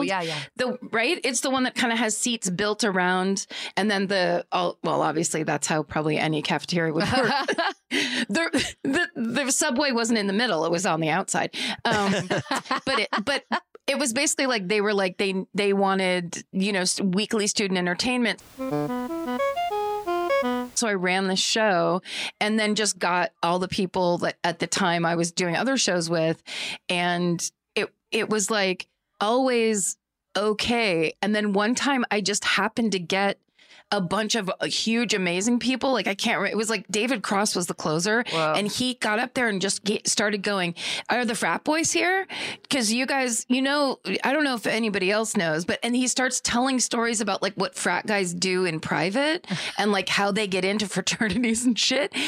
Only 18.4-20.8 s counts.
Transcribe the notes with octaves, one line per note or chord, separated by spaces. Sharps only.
C4
D3
B3
E4
B3
C#5
F5
G#4
F4
C#5
B3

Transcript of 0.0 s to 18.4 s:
Oh yeah, yeah. The right? It's the one that kind of has seats built around and then the all well obviously that's how probably any cafeteria would work. The, the the subway wasn't in the middle, it was on the outside. Um but it but it was basically like they were like they they wanted you know weekly student entertainment.